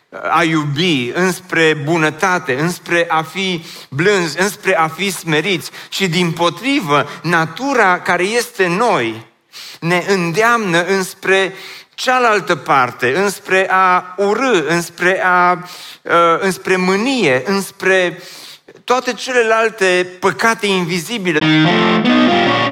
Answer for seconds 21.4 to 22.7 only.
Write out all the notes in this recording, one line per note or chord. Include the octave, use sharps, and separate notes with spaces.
D#3
F3 A3
B3 D#4
G3 F4
A#2 C#4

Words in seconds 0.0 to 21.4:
a iubi, înspre bunătate, înspre a fi blânzi, înspre a fi smeriți, și din potrivă, natura care este noi ne îndeamnă înspre cealaltă parte, înspre a urâ, înspre, a, uh, înspre mânie, înspre toate celelalte păcate invizibile